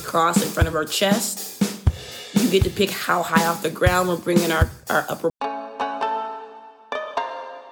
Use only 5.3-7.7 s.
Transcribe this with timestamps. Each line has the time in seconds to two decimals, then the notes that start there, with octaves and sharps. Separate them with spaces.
5.41 A3 C#4
5.80 A3 C#4 F#5
6.01 A3 A4
6.92 D5 D#5
7.17 C5 F5 A#5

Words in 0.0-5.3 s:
crossed in front of our chest. You get to pick how high off the ground we're bringing our, our upper